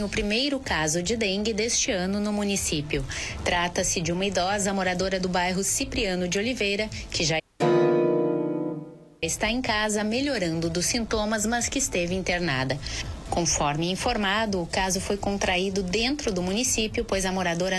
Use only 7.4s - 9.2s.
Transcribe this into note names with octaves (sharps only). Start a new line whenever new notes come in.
D3 D#3 F3 A#3 B3 B4